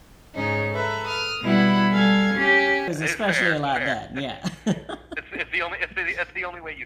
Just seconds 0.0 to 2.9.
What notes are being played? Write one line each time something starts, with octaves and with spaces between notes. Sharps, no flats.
G#2 C#3 C#4 D#4
A4 B4 E5 A#5
D#6 F6
B2 G3 E4 F#5 B5
G3 A4 F5 G#5 G#6
C#4 G4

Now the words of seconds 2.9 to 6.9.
was especially fair, a lot fair. then. Yeah. It's, the only it's the, it's the only way you